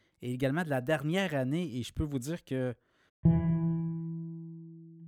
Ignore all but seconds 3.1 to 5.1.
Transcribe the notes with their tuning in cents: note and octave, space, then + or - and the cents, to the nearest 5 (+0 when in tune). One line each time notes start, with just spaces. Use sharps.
E3 +0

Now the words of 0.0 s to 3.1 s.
et également de la dernière année, et je peux vous dire que